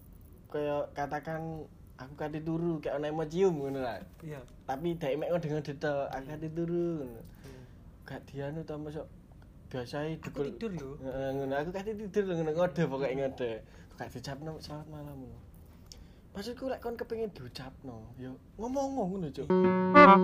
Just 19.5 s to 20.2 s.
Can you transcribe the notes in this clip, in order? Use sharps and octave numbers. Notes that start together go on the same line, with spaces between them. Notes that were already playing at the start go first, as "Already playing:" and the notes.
Already playing: F#3
F#3
F#3 D4
G3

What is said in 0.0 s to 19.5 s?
kayak katakan aku kate turu kayak ana emocium ngono lah. iya Tapi dhek mek ngode-ngode tok, aku kate turu ngono. gak dianu ta masuk biasa Aku tidur lho. Heeh, ngono aku kate tidur lho ngono ngode pokoke ngode. Gak dicapno selamat malam ngono. Maksudku lek kon kepengin diucapno, yo ngomong ngono cuk.